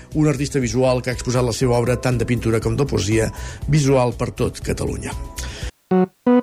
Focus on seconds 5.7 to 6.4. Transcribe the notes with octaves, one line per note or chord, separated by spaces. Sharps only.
F#3
B3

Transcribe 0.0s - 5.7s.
un artista visual que ha exposat la seva obra tant de pintura com de poesia visual per tot Catalunya.